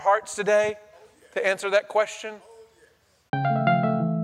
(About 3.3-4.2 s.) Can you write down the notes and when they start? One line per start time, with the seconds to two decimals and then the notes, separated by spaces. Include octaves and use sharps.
3.33 C#3 G5
3.45 F5
3.50 A3
3.56 E5
3.67 F3 F5
3.83 A3 E5
4.00 E3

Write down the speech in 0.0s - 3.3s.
hearts today to answer that question?